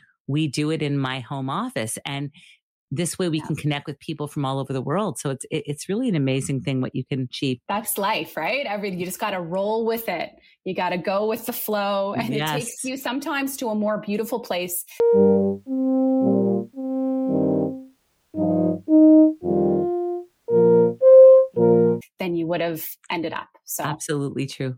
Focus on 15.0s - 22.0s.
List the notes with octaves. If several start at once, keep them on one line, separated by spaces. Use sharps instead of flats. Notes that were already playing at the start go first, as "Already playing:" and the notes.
Already playing: A#4
G2 G3
C4
A#2 G3
C4
G2 D#3 G3
G2 F3 D#4
D#4
F2 D#3 G3 F4
A#2 F3 A#4
C5
A#2 F3 A#4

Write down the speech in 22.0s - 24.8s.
than you would have ended up. So absolutely true.